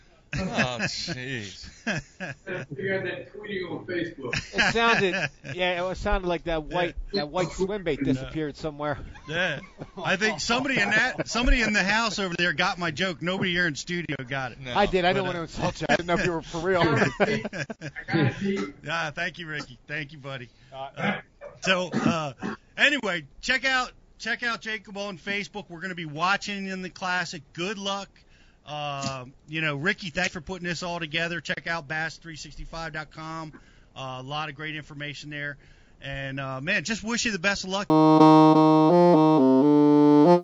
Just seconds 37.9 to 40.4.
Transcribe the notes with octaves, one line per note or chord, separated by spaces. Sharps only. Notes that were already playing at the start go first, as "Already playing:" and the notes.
Already playing: D#3
D#3
D#3
F3
D#3
C3
D3
F3